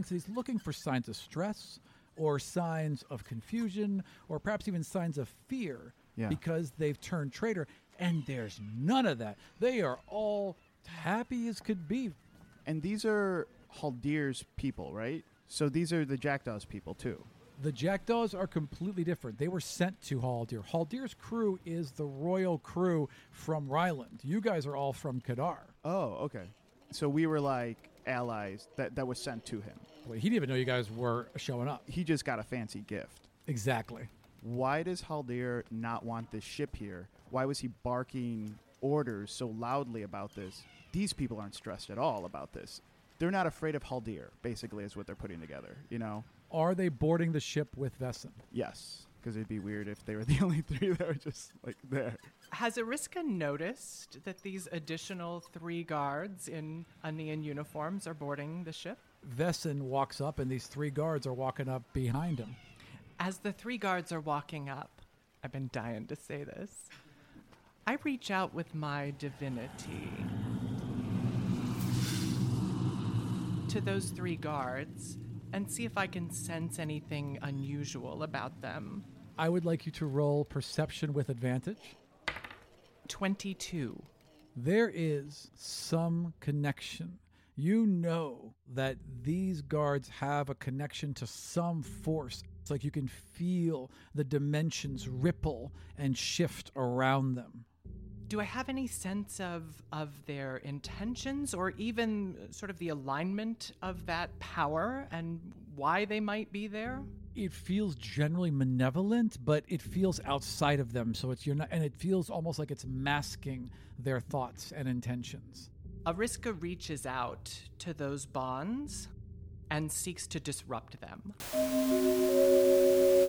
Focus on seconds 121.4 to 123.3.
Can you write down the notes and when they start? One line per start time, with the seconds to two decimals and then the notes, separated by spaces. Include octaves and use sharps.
121.53 C4 D#5
121.73 C4
121.91 F#4
122.10 C4
122.29 F#4 C#5
122.47 F#4
122.66 F#4
122.85 F#4
123.03 F#4 C#5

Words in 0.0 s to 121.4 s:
So he's looking for signs of stress or signs of confusion or perhaps even signs of fear Yeah. because they've turned traitor. And there's none of that. They are all happy as could be. And these are Haldir's people, right? So these are the Jackdaws people, too. The Jackdaws are completely different. They were sent to Haldir. Haldir's crew is the royal crew from Ryland. You guys are all from Kadar. Oh, okay. So we were like allies that that was sent to him. Wait, he didn't even know you guys were showing up. He just got a fancy gift. Exactly. Why does Haldir not want this ship here? Why was he barking orders so loudly about this? These people aren't stressed at all about this. They're not afraid of Haldir, basically, is what they're putting together, you know? Are they boarding the ship with Vesson? Yes, because it'd be weird if they were the only three that were just like there. Has Eriska noticed that these additional three guards in Aenean uniforms are boarding the ship? Vesson walks up, and these three guards are walking up behind him. As the three guards are walking up, I've been dying to say this. I reach out with my divinity to those three guards and see if I can sense anything unusual about them. I would like you to roll perception with advantage. 22. There is some connection. You know that these guards have a connection to some force. It's like you can feel the dimensions ripple and shift around them. Do I have any sense of of their intentions or even sort of the alignment of that power and why they might be there? It feels generally malevolent, but it feels outside of them. So it's you're not, and it feels almost like it's masking their thoughts and intentions. Eriska reaches out to those bonds and seeks to disrupt them.